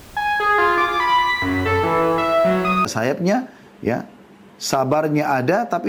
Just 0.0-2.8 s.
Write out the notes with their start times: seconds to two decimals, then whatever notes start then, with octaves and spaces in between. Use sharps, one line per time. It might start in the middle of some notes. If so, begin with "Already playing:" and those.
0.17 G#5
0.40 G#4
0.58 F4
0.78 D6
1.00 B5
1.18 B6
1.42 F#2
1.65 A4
1.83 E3
2.18 E5
2.45 F#3
2.65 D#6